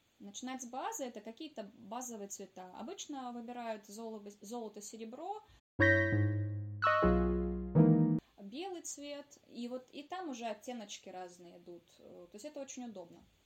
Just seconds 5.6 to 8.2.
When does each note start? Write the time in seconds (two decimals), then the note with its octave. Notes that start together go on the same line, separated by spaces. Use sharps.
5.79 G2 E4 C#5 G6 A#6 B6
6.12 G#2
6.82 D#5 C#6 E6 F#6
7.02 B1 F#3 F4 G#4
7.75 D#3 E3 G#3 A#3 D#4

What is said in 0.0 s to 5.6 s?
Начинать с базы это какие-то базовые цвета. Обычно выбирают золото, золото, серебро,